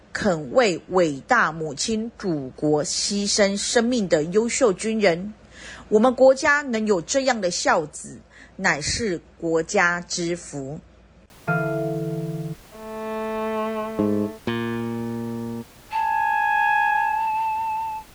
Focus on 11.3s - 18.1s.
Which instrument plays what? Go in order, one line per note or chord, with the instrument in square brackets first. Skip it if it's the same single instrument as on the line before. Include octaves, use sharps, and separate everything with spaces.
[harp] D3 E3 A4 F5 F6 D#7
[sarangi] A3
[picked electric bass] G#2
[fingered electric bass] A#2
[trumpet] G#5 [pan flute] A5